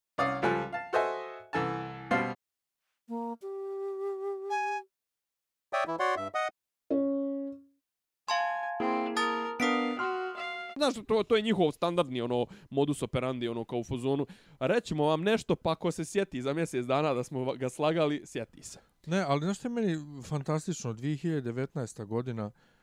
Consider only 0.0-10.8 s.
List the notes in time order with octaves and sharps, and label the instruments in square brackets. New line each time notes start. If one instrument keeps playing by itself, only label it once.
[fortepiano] C2 C#4 D5 F5 D#6 F6
C#2 F3 G3 A4 G#5 F#6
F5 A5
F#4 A4 C5 D#5 E5 G#5
C2 E3 A4 G#5 A5
B2 G3 C5 F5 A5 C6
[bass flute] A#3
G4
[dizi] G#5
[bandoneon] C#5 D5 E5 G5 D#6
E3 E4
F#4 C#5 D5 F#5 C6
G2 E5
D#5 F#5 D#6
[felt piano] C#4
[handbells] F5 A5 C6 [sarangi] G#5
[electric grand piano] A#3 E4 G#4 [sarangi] C4
[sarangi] A#4 [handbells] A5 D#6 A6
[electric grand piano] B3 D4 A#4 [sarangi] F5 [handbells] D#6 B6 D7
[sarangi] F#4 [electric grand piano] C6 F6
[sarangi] F5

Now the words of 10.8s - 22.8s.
znaš, to, to je njihov standardni ono, modus operandi ono, kao u fuzonu. Rećemo vam nešto, pa ko se sjeti za mjesec dana da smo ga slagali, sjeti se. Ne, ali znaš što je meni fantastično, 2019. godina,